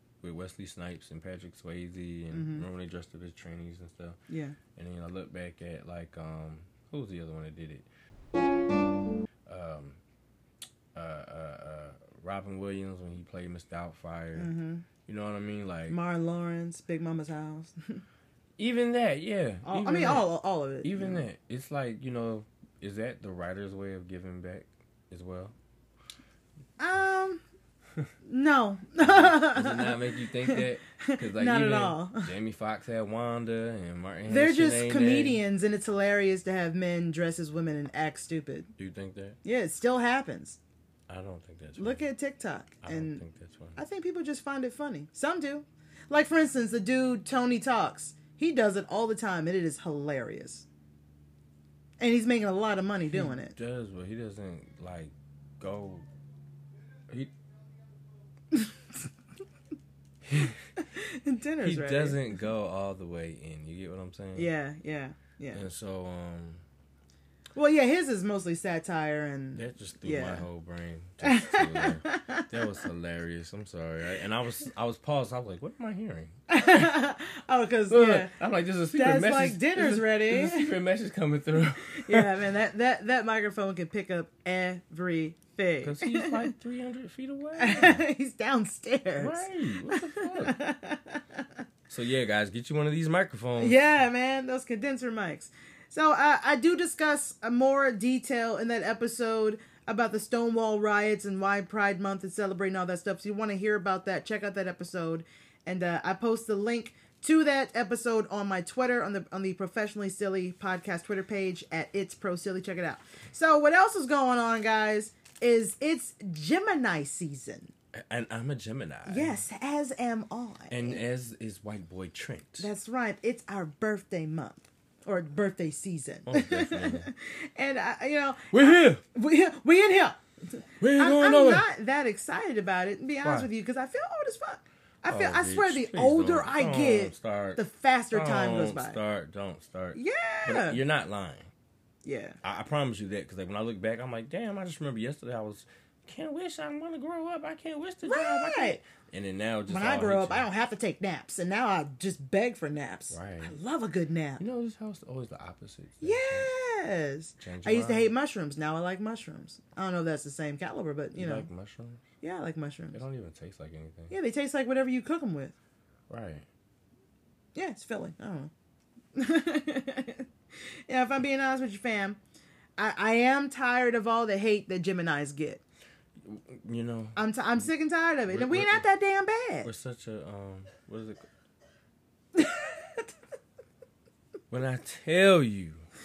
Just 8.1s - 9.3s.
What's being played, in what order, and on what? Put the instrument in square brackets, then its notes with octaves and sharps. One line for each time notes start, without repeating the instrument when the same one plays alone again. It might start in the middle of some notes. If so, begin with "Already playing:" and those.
[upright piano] F3 [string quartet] C#4
[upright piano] G2 [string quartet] D4
[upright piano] A3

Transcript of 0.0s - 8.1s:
with Wesley Snipes and Patrick Swayze and Mm-hmm. remember when they dressed up as trainees and stuff? Yeah. And then I look back at like um who was the other one that did it?